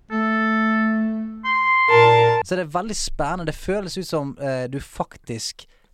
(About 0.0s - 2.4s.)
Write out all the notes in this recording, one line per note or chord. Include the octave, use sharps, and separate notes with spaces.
A3 A4
C6
A#2 A#4 A5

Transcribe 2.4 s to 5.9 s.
Så det er veldig spennende. Det føles ut som eh, du faktisk